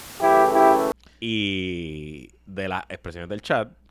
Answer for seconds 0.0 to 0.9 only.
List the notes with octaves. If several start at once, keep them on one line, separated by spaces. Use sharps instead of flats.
F#2 C#3 E3 A3 E4 G4
E4 G4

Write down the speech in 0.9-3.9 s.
Y de las expresiones del chat...